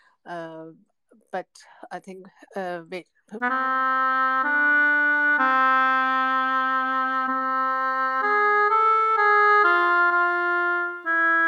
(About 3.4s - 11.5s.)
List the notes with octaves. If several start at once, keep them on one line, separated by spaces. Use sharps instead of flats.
B3
C4
D4
C4
C4
G#4
A4
G#4
F4
F4
E4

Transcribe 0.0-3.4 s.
Uh, but I think uh,